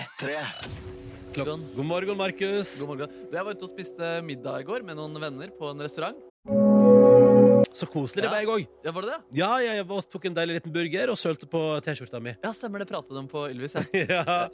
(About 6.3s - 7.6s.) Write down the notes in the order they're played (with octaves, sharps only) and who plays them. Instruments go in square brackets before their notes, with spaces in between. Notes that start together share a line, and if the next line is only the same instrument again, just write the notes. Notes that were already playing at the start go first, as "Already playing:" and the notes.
[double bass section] B2 G#3 C#4 [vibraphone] C#5
[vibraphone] B4
C#5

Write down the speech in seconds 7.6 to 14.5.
Så koselig det ble i går. Ja, var det det? Ja, jeg var, tok en deilig liten burger og sølte på T-skjorta mi. Ja, stemmer det. Pratet de på Ylvis. Jeg. Ja.